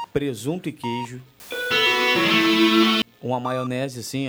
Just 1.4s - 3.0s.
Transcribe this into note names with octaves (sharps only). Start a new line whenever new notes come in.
B4
B3 A4
F#4
F#4
F#3 E4
G#3
A3
F#4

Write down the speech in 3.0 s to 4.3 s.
Uma maionese assim,